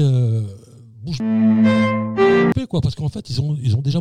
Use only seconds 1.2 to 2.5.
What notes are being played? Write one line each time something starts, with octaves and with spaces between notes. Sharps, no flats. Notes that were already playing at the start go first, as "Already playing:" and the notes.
Already playing: A2 A3
C5
D3 F3 A#3 G4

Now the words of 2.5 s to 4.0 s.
bée, quoi, parce qu'en fait, ils ont, ils ont déjà